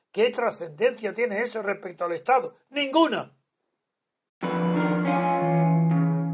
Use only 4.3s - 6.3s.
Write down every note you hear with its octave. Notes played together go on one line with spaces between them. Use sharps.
F2 D3 F3 B4
D#3 D4 A#4
C#4 F4 G#5
E3
C#3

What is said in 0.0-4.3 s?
¿Qué trascendencia tiene eso respecto al Estado? Ninguna.